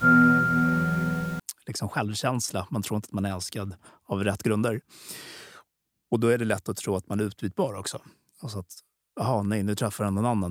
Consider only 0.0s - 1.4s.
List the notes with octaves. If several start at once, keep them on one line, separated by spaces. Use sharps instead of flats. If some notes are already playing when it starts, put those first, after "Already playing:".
Already playing: E2 B2 F#3 F6
E2 B2 F#3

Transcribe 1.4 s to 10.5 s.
liksom, självkänsla. Man tror inte att man är älskad av rätt grunder. Och då är det lätt att tro att man är utbytbar också. Alltså att, jaha, nej, nu träffar den någon annan.